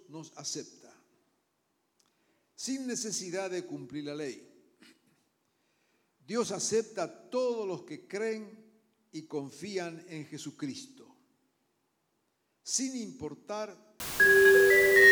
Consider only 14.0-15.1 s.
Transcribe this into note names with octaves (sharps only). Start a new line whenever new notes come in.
G4 G#6
G4
G#6
B4
D5 B6
G4
A#6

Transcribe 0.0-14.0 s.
nos acepta, sin necesidad de cumplir la ley. Dios acepta a todos los que creen y confían en Jesucristo, sin importar